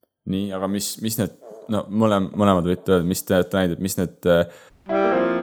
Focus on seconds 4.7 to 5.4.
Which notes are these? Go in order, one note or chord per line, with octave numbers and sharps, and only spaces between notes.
G3 E4
A#3
F3 C4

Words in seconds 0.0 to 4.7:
nii, aga mis, mis need, no mõlem-, mõlemad võite öelda, mis te olete näinud, et mis need äh,